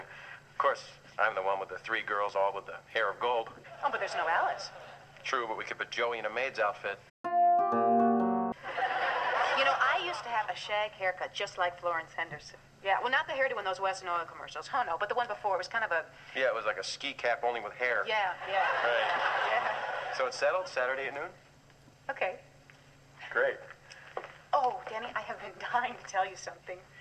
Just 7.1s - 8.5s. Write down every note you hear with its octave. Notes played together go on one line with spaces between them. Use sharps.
F4
G4
A#2
F#4
F#3